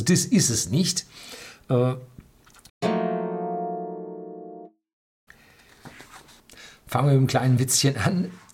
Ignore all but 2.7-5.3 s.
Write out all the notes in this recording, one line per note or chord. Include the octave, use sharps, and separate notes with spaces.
F3 F#3 A3 A#3 D#4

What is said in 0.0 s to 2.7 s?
das ist es nicht.